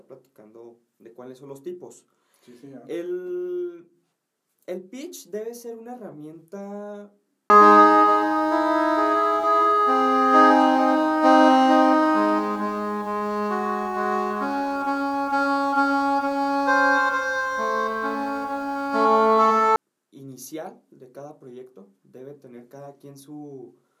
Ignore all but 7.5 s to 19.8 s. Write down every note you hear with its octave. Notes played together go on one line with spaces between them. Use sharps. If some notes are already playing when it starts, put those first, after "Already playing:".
Already playing: G#3 G#4
D#4
D#4
E4
G#4
G#4
C4
D#4
D#4
C4
D#4
G#3
G#3
G#3
F#4
G#3
C#4
C#4
C#4
C#4
C#4
C5
C5
A3
C#4
C#4
A3
A4